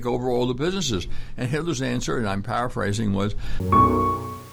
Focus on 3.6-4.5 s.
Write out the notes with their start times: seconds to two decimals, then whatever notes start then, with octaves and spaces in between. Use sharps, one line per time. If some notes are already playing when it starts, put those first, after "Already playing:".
Already playing: F#2
3.72 B1 C#6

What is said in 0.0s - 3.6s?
over all the businesses? And Hitler's answer, and I'm paraphrasing, was,